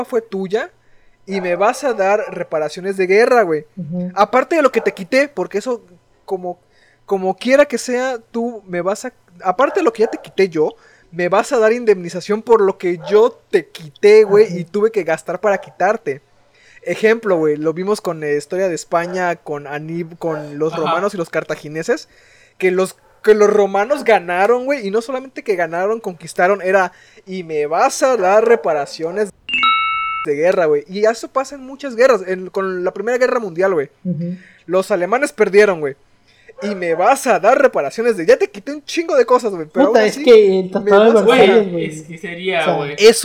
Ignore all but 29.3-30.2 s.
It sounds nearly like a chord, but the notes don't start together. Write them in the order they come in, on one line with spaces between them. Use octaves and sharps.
F7 E7 C#7 E6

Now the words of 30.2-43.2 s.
de guerra, güey. Y eso pasa en muchas guerras, con la Primera Guerra Mundial, güey. Los alemanes perdieron, güey. Y me vas a dar reparaciones de... Ya te quité un chingo de cosas, güey. Pero Puta, es que el tratado de güey. Es carnicería, güey. es